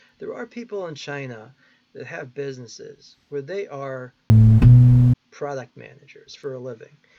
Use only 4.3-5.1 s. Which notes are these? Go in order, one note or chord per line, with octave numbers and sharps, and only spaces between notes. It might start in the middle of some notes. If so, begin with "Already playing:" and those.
Already playing: A2
B2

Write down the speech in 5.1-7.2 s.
product managers for a living.